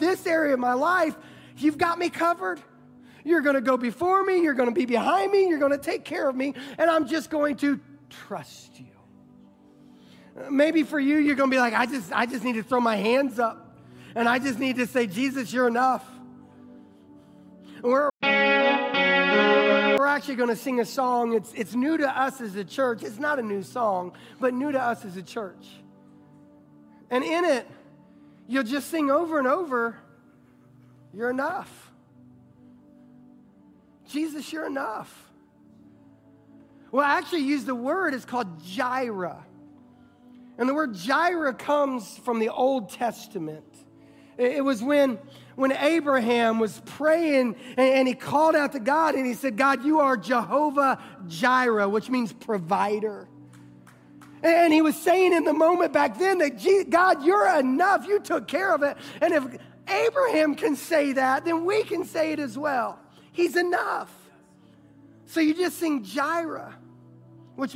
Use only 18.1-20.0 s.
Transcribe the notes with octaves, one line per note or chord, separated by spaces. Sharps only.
G#3 C#4
B3
F#3 C#4
G#3
G#3